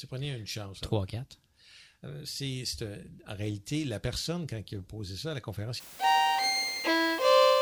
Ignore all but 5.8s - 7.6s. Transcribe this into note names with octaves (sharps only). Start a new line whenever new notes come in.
G5 A#5
C7
E4
C5 D5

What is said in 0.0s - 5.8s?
Prenez une chance. là. 3, 4. Euh, c'est, c'est, euh, en réalité, la personne, quand il a posé ça à la conférence,